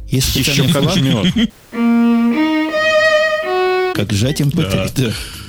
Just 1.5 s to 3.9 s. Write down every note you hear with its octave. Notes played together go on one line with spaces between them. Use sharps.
A#3
D#4
D#5
F#4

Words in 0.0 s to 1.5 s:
Есть Еще как жмет.